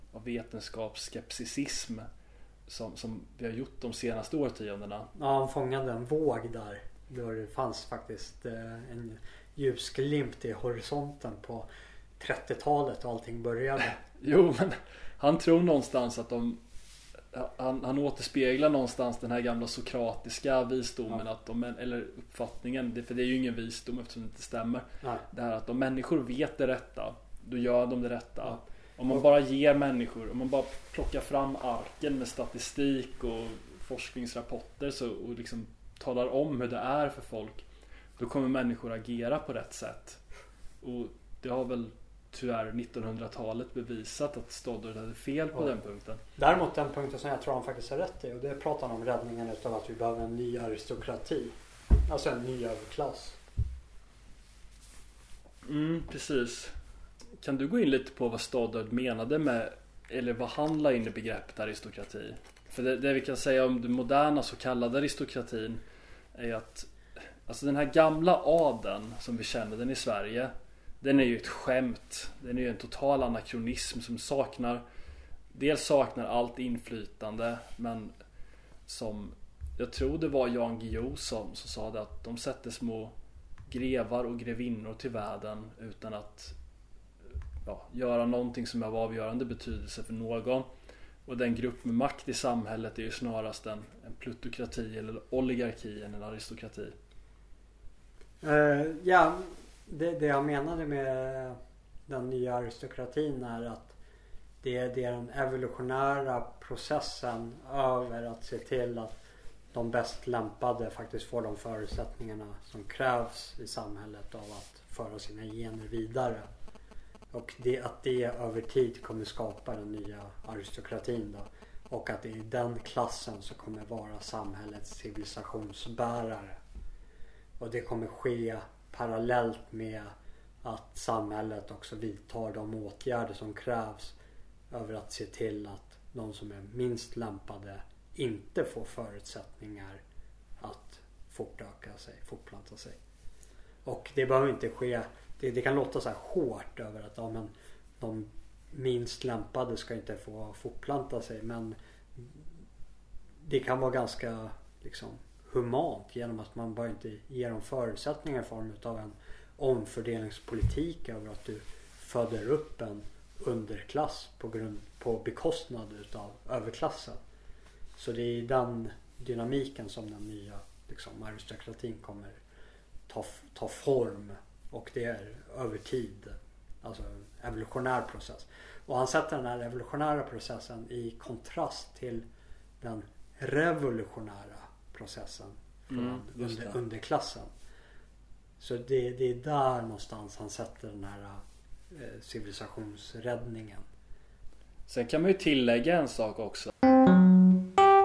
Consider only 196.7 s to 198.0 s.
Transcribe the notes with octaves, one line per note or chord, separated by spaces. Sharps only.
C4
F#3
G4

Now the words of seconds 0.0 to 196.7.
av vetenskapsskepticism som, som vi har gjort de senaste årtiondena. Ja, han fångade en våg där. Då det fanns faktiskt eh, en ljusglimt i horisonten på 30-talet och allting började. Jo, men han tror någonstans att de han, han återspeglar någonstans den här gamla sokratiska visdomen att de, eller uppfattningen, för det är ju ingen visdom eftersom det inte stämmer. Nej. Det här att om människor vet det rätta, då gör de det rätta. Ja. Om man bara ger människor, om man bara plockar fram arken med statistik och forskningsrapporter så, och liksom talar om hur det är för folk. Då kommer människor agera på rätt sätt. Och det har väl tyvärr 1900-talet bevisat att Stoddard hade fel på Ja. den punkten. Däremot den punkten som jag tror han faktiskt har rätt i och det pratar han om räddningen utav att vi behöver en ny aristokrati. Alltså en ny överklass. Mm, precis. Kan du gå in lite på vad Stoddard menade med, eller vad han la in i begreppet aristokrati? För det, det vi kan säga om den moderna så kallade aristokratin är ju att Alltså den här gamla adeln som vi känner den i Sverige Den är ju ett skämt. Den är ju en total anakronism som saknar Dels saknar allt inflytande men som Jag tror det var Jan Guillou som, som sa det att de sätter små grevar och grevinnor till världen utan att ja, göra någonting som är av avgörande betydelse för någon. Och den grupp med makt i samhället är ju snarast en, en plutokrati eller oligarki än en aristokrati. Uh, ja, det, det jag menade med den nya aristokratin är att det, det är den evolutionära processen över att se till att de bäst lämpade faktiskt får de förutsättningarna som krävs i samhället av att föra sina gener vidare. Och det, att det över tid kommer skapa den nya aristokratin då. Och att det är den klassen som kommer vara samhällets civilisationsbärare. Och det kommer ske parallellt med att samhället också vidtar de åtgärder som krävs över att se till att de som är minst lämpade inte får förutsättningar att fortöka sig, fortplanta sig. Och det behöver inte ske, det, det kan låta så här hårt över att ja, men de minst lämpade ska inte få fortplanta sig men det kan vara ganska liksom humant genom att man bara inte ger dem förutsättningar i form av en omfördelningspolitik över att du föder upp en underklass på, grund, på bekostnad utav överklassen. Så det är i den dynamiken som den nya liksom, aristokratin kommer ta, ta form. Och det är över tid. Alltså en evolutionär process. Och han sätter den här evolutionära processen i kontrast till den revolutionära processen från Mm, under, underklassen. Så det, det är där någonstans han sätter den här eh, civilisationsräddningen. Sen kan man ju tillägga en sak också.